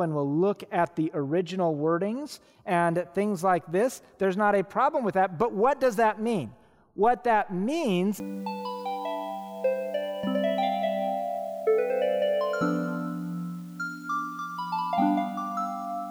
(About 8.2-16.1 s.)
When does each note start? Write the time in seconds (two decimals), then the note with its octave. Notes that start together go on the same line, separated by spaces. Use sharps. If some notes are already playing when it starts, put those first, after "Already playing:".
Already playing: G3 D4 B4
8.46 A5
8.65 B5
8.85 G5
9.05 E5
9.64 C5
9.94 D5
10.23 G3 C4 D5
10.35 D5
10.44 E5
10.58 G5
10.63 F5
10.83 E5
11.67 A4
11.78 B4
11.90 C5
12.02 D5
12.22 D5
12.41 C6
12.53 F6
12.61 F3 B3 D4 E6
13.80 F6
14.09 D6
14.39 D6
14.58 B5
14.72 A5
14.78 B5
14.93 F5
14.98 G3 B3 D4 G5
15.17 F5
15.37 D6
15.57 E6